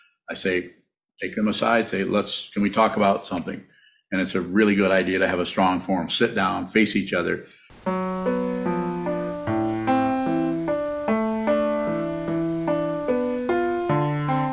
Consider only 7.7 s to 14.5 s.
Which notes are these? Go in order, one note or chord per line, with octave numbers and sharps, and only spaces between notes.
F#3
B3
F3
D4
A2
C4
E3
D4
A3
D4
E3
E3
D4
B3
F4
D3
C4